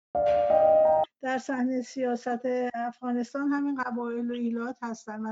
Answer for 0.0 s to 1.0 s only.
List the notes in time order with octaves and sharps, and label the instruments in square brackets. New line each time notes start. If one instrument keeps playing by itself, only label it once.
[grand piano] D5 F5
D#5 G5
G5 A#5